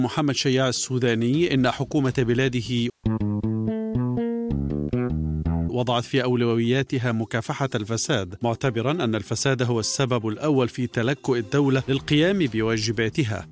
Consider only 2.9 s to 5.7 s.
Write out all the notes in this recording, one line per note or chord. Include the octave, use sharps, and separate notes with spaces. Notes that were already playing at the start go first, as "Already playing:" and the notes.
A2
G#2
A2
A3
B2
A#3
C#2
D2
B2
D#2
E2